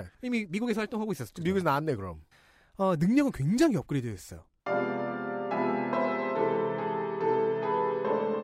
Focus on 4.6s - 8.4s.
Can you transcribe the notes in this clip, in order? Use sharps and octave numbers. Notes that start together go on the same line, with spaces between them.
C3 F3 G#3 B3 D5 F5
C3 F3 G#3 B3 E5 G#5
C5 E5
C3 E3 G#3 A4
G#4
C3 E3 G#3 A4
G#4 B4
A2 G#3 D4 A4 C5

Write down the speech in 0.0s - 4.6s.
이미 미국에서 활동하고 있었죠. 미국에서 나왔네 그럼. 어, 능력은 굉장히 업그레이드 됐어요.